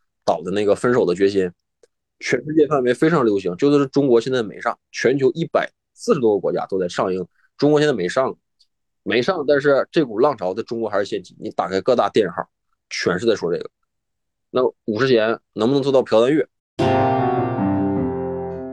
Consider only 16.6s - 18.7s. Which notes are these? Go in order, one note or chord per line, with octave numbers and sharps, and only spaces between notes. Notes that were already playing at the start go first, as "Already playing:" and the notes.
G#2 C3 F3 A#3
A#2
B2
A#2
G2
G2
F2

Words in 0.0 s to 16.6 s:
导的那个《分手的决心》，全世界范围非常流行，就是中国现在没上，全球一百四十多个国家都在上映，中国现在没上。没上，但是这股浪潮在中国还是掀起。你打开各大电影号，全是在说这个。那五十贤能不能做到朴赞月？